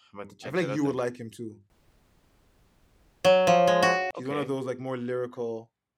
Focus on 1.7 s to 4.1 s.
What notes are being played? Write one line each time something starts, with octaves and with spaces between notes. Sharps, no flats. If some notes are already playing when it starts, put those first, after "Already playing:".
F#3
F3
G#3
F#4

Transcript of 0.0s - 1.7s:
I'm gonna have to I check. feel like you would then. like him too.